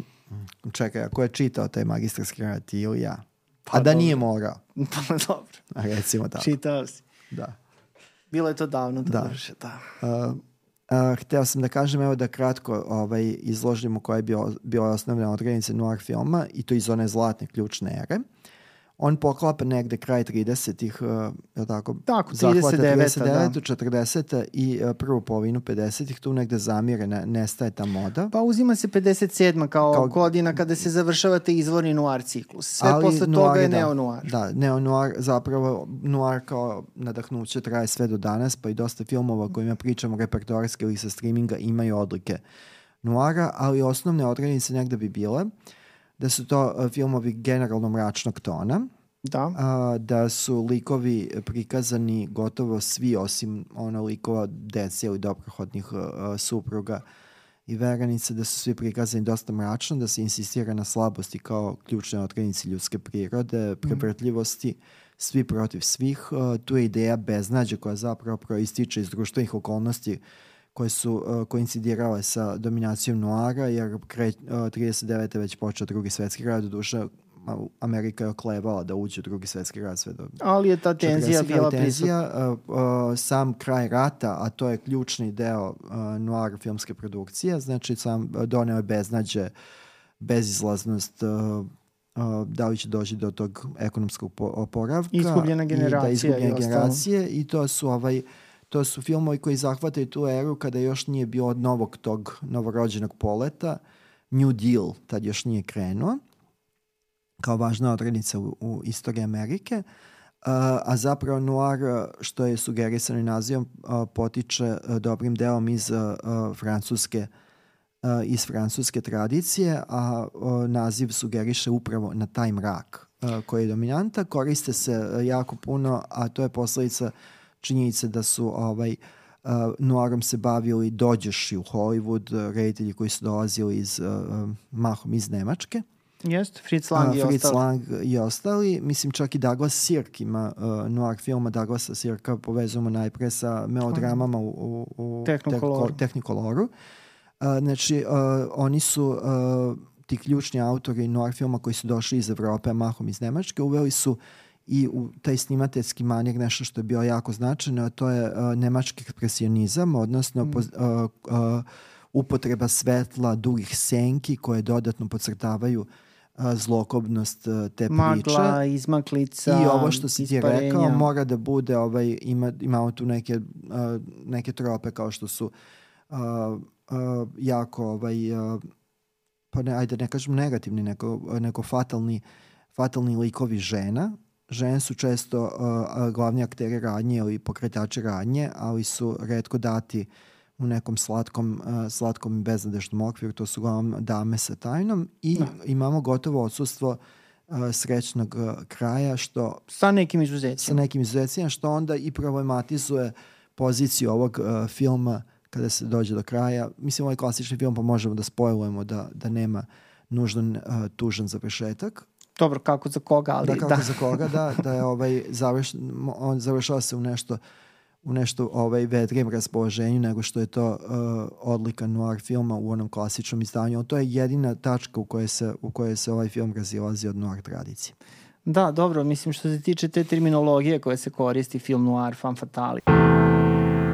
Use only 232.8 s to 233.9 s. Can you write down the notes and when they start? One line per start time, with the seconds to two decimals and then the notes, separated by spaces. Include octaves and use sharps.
232.87 E2 C3 E3 A3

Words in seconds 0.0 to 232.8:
čekaj, ako je čitao taj magistarski rad, Tilija? Pa, A da dobro. nije morao. Pa dobro. A recimo tako. Čitao si. Da. Bilo je to davno da, da. Drže, da. Uh, uh, hteo sam da kažem evo da kratko ovaj, izložimo koja je bio, bila osnovna odrednica noir filma i to iz one zlatne ključne ere. On poklapa negde kraj 30-ih, uh, je tako? Tako, 39. 39 da. 40 i uh, prvu polovinu 50-ih, tu negde zamire, ne, nestaje ta moda. Pa uzima se 57. kao, kao godina kada se završava te izvorni noir ciklus. Sve ali posle noir, toga je da, neo-noir. Da, neo-noir, zapravo noir kao nadahnuće traje sve do danas, pa i dosta filmova kojima pričamo repertoarske ili sa streaminga imaju odlike noara, ali osnovne odrednice negde bi bile. Uh, da su to uh, filmovi generalno mračnog tona, Da. A, da su likovi prikazani gotovo svi osim ono likova dece ili dobrohodnih uh, supruga i veranice, da su svi prikazani dosta mračno, da se insistira na slabosti kao ključne otkrenici ljudske prirode, mhm. prevrtljivosti, svi protiv svih. Uh, tu je ideja beznađa koja zapravo proističe iz društvenih okolnosti koje su uh, koincidirale sa dominacijom Noara, jer kre, uh, 39. već počeo drugi svetski rad, duša Amerika je oklevala da uđe u drugi svetski rad sve do... Ali je ta tenzija bila tenzija, uh, uh, sam kraj rata, a to je ključni deo uh, noir filmske produkcije, znači sam doneo je beznađe, bezizlaznost, uh, uh, da li će doći do tog ekonomskog oporavka. Izgubljena generacija. I da, izgubljena generacije i to su ovaj To su filmovi koji zahvataju tu eru kada još nije bio od novog tog novorođenog poleta. New Deal tad još nije krenuo kao važna odrednica u, u istoriji Amerike. a zapravo noir, što je sugerisano nazivom, potiče dobrim delom iz francuske iz francuske tradicije, a naziv sugeriše upravo na taj mrak koji je dominanta. Koriste se jako puno, a to je posledica činjenice da su ovaj, noirom se bavili dođeši u Hollywood, reditelji koji su dolazili iz, mahom iz Nemačke. Jeste, Fritz Lang i Fritz ostali. Lang i ostali. Mislim, čak i Douglas Sirk ima uh, noir filma Douglasa Sirka, povezujemo najpre sa melodramama u, u, u Technicoloru. Technicoloru. Uh, znači, uh, oni su uh, ti ključni autori noir filma koji su došli iz Evrope, mahom iz Nemačke, uveli su i u taj snimateljski manjer nešto što je bio jako značajno, a to je uh, nemački ekspresionizam, odnosno mm. poz, uh, uh, upotreba svetla, dugih senki koje dodatno podcrtavaju a, zlokobnost te Magla, priče. Magla, izmaklica, I ovo što si ti isparenja. rekao mora da bude, ovaj, ima, imamo tu neke, a, neke trope kao što su a, a, jako ovaj, a, pa ne, ajde ne kažem negativni, neko, neko fatalni, fatalni likovi žena. Žene su često uh, glavni akteri radnje ili pokretači radnje, ali su redko dati u nekom slatkom, uh, slatkom i beznadežnom okviru, to su uglavnom dame sa tajnom i da. imamo gotovo odsustvo uh, srećnog uh, kraja što sa nekim izuzecima sa nekim izuzecima što onda i problematizuje poziciju ovog uh, filma kada se dođe do kraja. Mislim, ovaj klasični film pa možemo da spojujemo da, da nema nužno uh, tužan završetak. Dobro, kako za koga, ali da. da. kako za koga, da, da je ovaj, završ, on završava se u nešto u nešto ovaj vedrijem raspoloženju nego što je to uh, odlika noir filma u onom klasičnom izdanju. To je jedina tačka u kojoj se, u kojoj se ovaj film razilazi od noir tradicije. Da, dobro, mislim što se tiče te terminologije koje se koristi, film noir, fan fatale